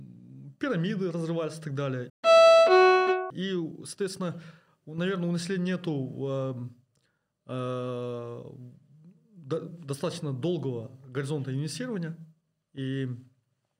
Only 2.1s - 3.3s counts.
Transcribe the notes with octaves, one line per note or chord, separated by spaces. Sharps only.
E5
F#4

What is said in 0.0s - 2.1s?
пирамиды разрывались и так далее.